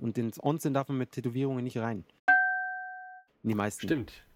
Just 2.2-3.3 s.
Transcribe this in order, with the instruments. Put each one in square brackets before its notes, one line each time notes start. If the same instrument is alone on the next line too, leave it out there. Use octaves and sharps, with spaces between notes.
[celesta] F#5 G6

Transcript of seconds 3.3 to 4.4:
In die meisten. Stimmt.